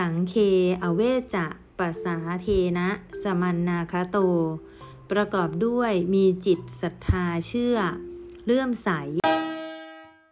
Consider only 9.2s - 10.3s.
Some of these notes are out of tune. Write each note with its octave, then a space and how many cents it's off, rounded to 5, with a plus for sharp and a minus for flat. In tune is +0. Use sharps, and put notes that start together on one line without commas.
D#4 +45 G5 +45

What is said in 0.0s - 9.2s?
สังเคอเวจะปสาเทนะสมันนาคาโตประกอบด้วยมีจิตศรัทธาเชื่อเลื่อมใส